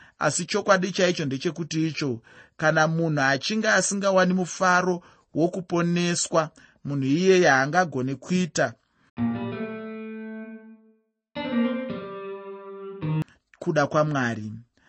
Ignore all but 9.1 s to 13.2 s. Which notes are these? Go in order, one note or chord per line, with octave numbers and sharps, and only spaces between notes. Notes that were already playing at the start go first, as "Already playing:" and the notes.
A#2
G3
A3
D4
C4
A#3
C4
G3
D#3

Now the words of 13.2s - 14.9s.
kuda kwamwari.